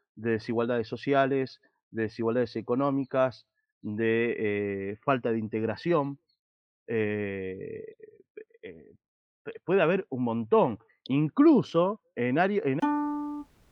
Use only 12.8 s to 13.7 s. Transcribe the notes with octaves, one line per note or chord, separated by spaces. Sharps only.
D4